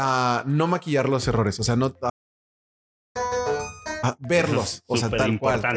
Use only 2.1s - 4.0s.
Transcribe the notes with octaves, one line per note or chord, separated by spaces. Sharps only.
B3
B3
D3
D#6
D#4